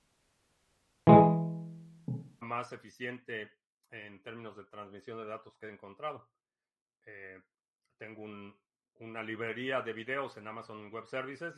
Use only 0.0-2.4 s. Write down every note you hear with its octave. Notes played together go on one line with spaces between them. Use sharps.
E3 G#3